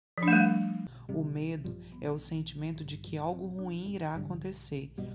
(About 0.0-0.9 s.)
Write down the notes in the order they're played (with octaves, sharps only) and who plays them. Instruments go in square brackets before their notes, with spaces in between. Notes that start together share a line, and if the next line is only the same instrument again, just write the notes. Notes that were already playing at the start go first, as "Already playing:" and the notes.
[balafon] F3
D4
A3
G3